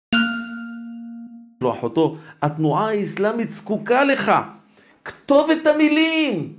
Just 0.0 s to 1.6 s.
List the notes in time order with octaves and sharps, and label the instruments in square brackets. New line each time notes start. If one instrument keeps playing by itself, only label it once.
[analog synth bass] A#3 [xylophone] F6 F#6 F7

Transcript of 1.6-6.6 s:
לו, אחותו, התנועה האסלאמית זקוקה לך, כתוב את המילים,